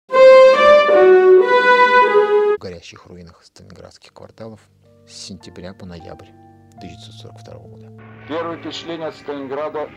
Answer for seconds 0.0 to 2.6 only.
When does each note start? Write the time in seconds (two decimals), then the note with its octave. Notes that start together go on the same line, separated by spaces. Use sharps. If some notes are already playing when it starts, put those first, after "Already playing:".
0.16 C5
0.59 D5
0.94 F#4
1.44 B4
2.08 G#4